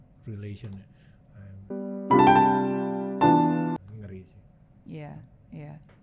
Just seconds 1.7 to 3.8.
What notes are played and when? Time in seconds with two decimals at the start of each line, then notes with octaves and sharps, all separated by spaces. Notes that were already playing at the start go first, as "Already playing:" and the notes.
Already playing: G3 B3
2.10 C3 G3 D4 F4 B5
2.19 A5
2.27 G5
2.35 A5
3.21 E3 B3 D4 F4 A5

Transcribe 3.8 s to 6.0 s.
ngeri sih iya, iya.